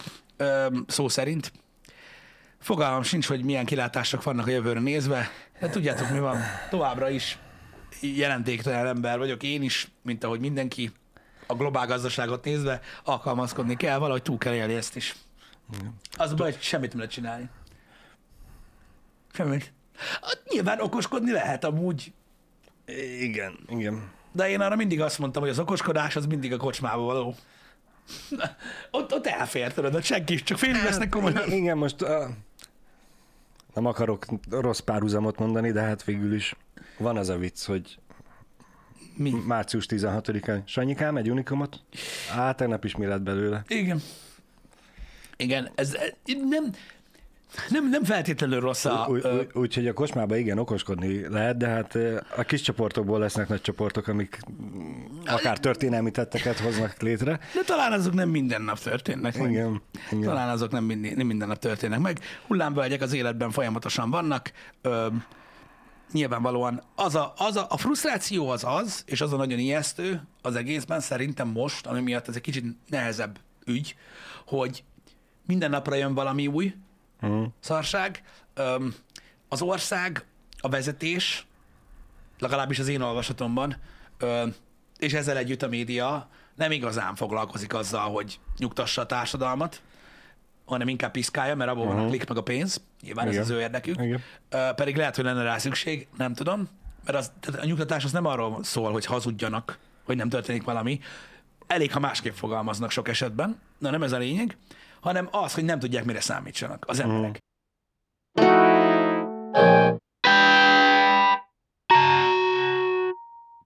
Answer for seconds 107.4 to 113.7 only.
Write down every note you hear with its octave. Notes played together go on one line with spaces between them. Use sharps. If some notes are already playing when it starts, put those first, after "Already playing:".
F3 A3 D#4 E4 F#4
A#1 D#3 G#3 C#5 G5 G#5
B4 G5
F#4 A5 A#5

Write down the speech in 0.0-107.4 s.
ö, szó szerint. Fogalmam sincs, hogy milyen kilátások vannak a jövőre nézve, de tudjátok, mi van. Továbbra is jelentéktelen ember vagyok én is, mint ahogy mindenki a globál gazdaságot nézve alkalmazkodni kell, valahogy túl kell élni ezt is. Az baj, hogy semmit nem lehet csinálni. Semmit. Hát nyilván okoskodni lehet amúgy. Igen, igen. De én arra mindig azt mondtam, hogy az okoskodás az mindig a kocsmába való. ott, ott elfér, tudod, ott senki is, csak félig vesznek komolyan. Igen, most uh, nem akarok rossz párhuzamot mondani, de hát végül is van az a vicc, hogy mi? Március 16-án. Sanyikám, egy unikumot? Á, tegnap is mi lett belőle. Igen. Igen, ez nem, nem, nem feltétlenül rossz a... Úgyhogy úgy, úgy, úgy, a kocsmába igen okoskodni lehet, de hát a kis csoportokból lesznek nagy csoportok, amik akár történelmi tetteket hoznak létre. De talán azok nem minden nap történnek meg. Igen, igen. Talán azok nem, minden, nem minden nap történnek meg. Hullámvölgyek az életben folyamatosan vannak. Ö, nyilvánvalóan az a, az a, a frusztráció az az, és az a nagyon ijesztő az egészben szerintem most, ami miatt ez egy kicsit nehezebb ügy, hogy minden napra jön valami új, uh-huh. szarság. Öm, az ország, a vezetés, legalábbis az én olvasatomban, öm, és ezzel együtt a média nem igazán foglalkozik azzal, hogy nyugtassa a társadalmat, hanem inkább piszkálja, mert abból uh-huh. van a klik meg a pénz. Nyilván Igen. ez az ő érdekük. Igen. Ö, pedig lehet, hogy lenne rá szükség, nem tudom. Mert az, tehát a nyugtatás az nem arról szól, hogy hazudjanak, hogy nem történik valami. Elég, ha másképp fogalmaznak sok esetben, de nem ez a lényeg, hanem az, hogy nem tudják, mire számítsanak az emberek.